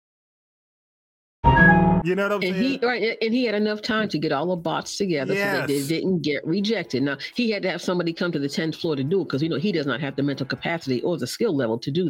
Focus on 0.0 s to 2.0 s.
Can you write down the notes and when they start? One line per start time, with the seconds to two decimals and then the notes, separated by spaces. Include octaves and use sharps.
1.44 F1 D2 C3 A#5
1.56 D1 E3 F#3 G#6
1.68 G#5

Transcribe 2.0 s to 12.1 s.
You know what I'm and saying? He, right, and he had enough time to get all the bots together yes. so that they didn't get rejected. Now he had to have somebody come to the 10th floor to do it because you know he does not have the mental capacity or the skill level to do